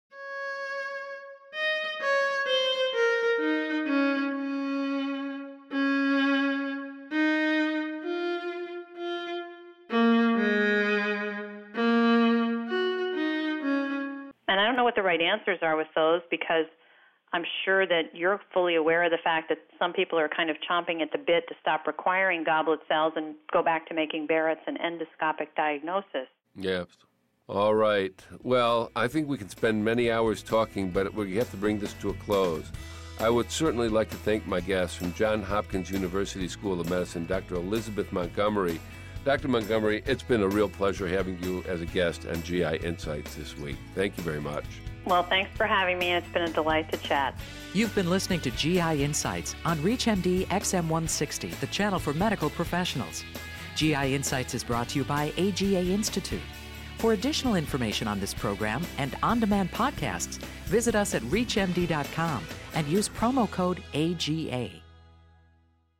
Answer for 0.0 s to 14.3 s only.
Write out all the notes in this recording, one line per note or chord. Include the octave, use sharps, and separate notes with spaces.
C#5
D#5
C#5
C5
A#4
D#4
C#4
C#4
C#4
D#4
F4
F4
A#3
G#3
A#3
F#4
D#4
C#4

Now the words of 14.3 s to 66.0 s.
And I don't know what the right answers are with those because I'm sure that you're fully aware of the fact that some people are kind of chomping at the bit to stop requiring goblet cells and go back to making Barrett's an endoscopic diagnosis. Yes. All right. Well, I think we can spend many hours talking, but we have to bring this to a close. I would certainly like to thank my guests from Johns Hopkins University School of Medicine, Dr. Elizabeth Montgomery. Dr. Montgomery, it's been a real pleasure having you as a guest on GI Insights this week. Thank you very much. Well, thanks for having me. It's been a delight to chat. You've been listening to GI Insights on ReachMD XM160, the channel for medical professionals. GI Insights is brought to you by AGA Institute. For additional information on this program and on demand podcasts, visit us at ReachMD.com and use promo code AGA.